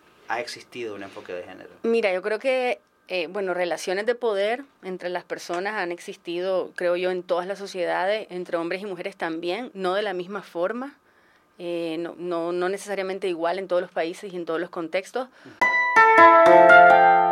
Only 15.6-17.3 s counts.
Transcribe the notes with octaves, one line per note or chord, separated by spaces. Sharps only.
B5
A4
E4
F3
F5
G5